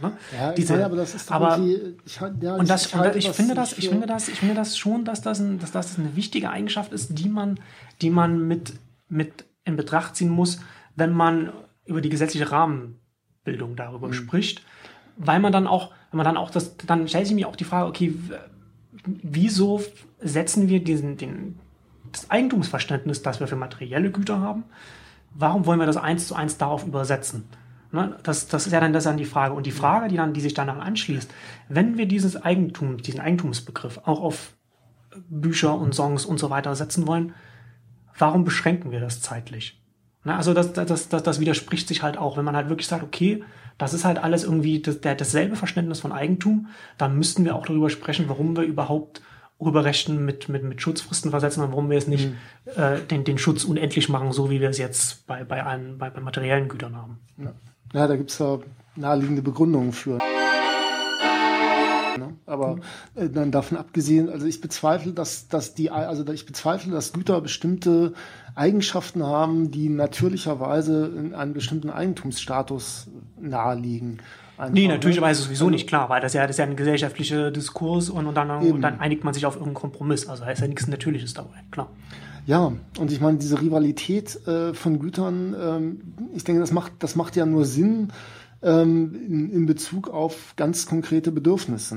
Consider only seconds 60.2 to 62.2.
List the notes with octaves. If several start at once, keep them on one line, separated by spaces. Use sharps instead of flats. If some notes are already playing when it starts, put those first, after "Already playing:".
Already playing: C4 D#4 G4
G6
F#6
A3 D#4 F#4 A4
E6